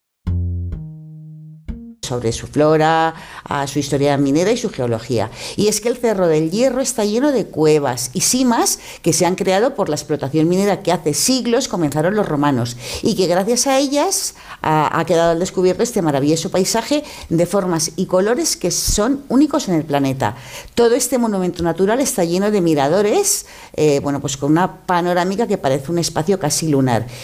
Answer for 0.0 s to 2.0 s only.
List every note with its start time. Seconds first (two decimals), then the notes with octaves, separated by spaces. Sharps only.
0.27 F2
0.72 D#3
1.68 A#3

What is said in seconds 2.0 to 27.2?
sobre su flora, a su historia minera y su geología. Y es que el Cerro del Hierro está lleno de cuevas y simas que se han creado por la explotación minera que hace siglos comenzaron los romanos y que gracias a ellas ha, ha quedado al descubierto este maravilloso paisaje de formas y colores que son únicos en el planeta. Todo este monumento natural está lleno de miradores, eh, bueno, pues con una panorámica que parece un espacio casi lunar.